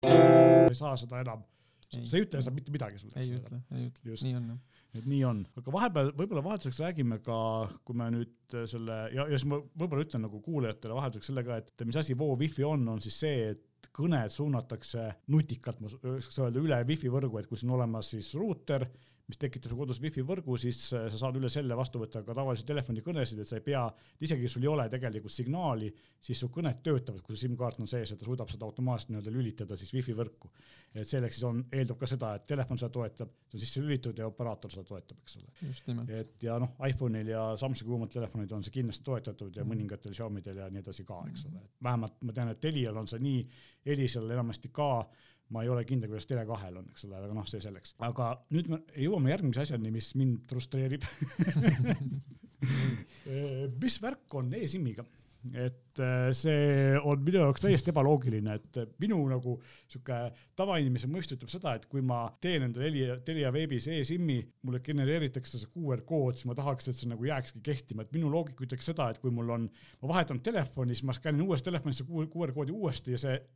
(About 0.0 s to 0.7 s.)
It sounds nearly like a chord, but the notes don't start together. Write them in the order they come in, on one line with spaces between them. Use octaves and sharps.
C3 F3 E3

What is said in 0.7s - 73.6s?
sa ei saa seda enam see ei ütle seda mitte midagi sulle. ei ütle, ei ütle, nii on jah et nii on, aga vahepeal võib-olla vahelduseks räägime ka, kui me nüüd selle ja, ja siis ma võib-olla ütlen nagu kuulajatele vahelduseks selle ka, et mis asi Voo Wi-Fi on, on siis see, et kõned suunatakse nutikalt, ma saaks öelda, üle wifi võrgu, et kui sul on olemas siis ruuter, mis tekitab su kodus wifi võrgu, siis äh, sa saad üle selle vastu võtta ka tavalisi telefonikõnesid, et sa ei pea, isegi sul ei ole tegelikult signaali, siis su kõned töötavad, kui su SIM-kaart on sees ja ta suudab seda automaatselt nii-öelda lülitada siis wifi võrku. et selleks siis on, eeldab ka seda, et telefon seda toetab, see on sisse lülitatud ja operaator seda toetab, eks ole. et ja noh, iPhone'il ja Samsungi uuematel telefonitel on see kindlasti toetatud ja mm. mõningatel Xiaomi'del ja nii edasi ka, eks ole, et vähemalt ma tean, et Telial on see nii, Elisal enamasti ka ma ei ole kindel, kuidas Tele2-l on, eks ole, aga noh, see selleks. aga nüüd me jõuame järgmise asjani, mis mind frustreerib mis värk on e-SIM-iga? Et äh, see on minu jaoks täiesti ebaloogiline, et minu nagu sihuke tavainimese mõist ütleb seda, et kui ma teen endale Telia, Telia veebis e-SIM-i, mulle genereeritakse see QR kood, siis ma tahaks, et see nagu jääkski kehtima, et minu loogika ütleks seda, et kui mul on, ma vahetan telefoni, siis ma skännin uuest telefonist see QR koodi uuesti ja see